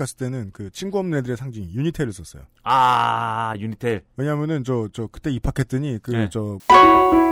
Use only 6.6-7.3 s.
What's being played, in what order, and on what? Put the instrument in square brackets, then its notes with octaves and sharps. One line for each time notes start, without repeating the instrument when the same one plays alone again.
[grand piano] F#4 [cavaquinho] C#5 F#5 B5
[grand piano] E4
F#4
E4